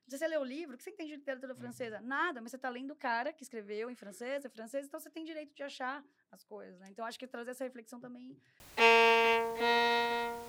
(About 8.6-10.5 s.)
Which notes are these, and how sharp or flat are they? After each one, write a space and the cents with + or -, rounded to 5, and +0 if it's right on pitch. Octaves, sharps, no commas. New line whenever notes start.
A#3 -30
A#3 +20